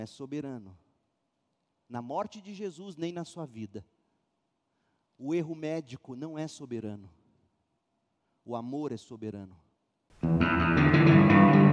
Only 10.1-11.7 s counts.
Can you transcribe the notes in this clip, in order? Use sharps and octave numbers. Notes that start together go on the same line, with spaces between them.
E2
E2
E2
D3
D3 E3
G2 E3
G2 E3
D3
G3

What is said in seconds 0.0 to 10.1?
é soberano. Na morte de Jesus, nem na sua vida. O erro médico não é soberano. O amor é soberano.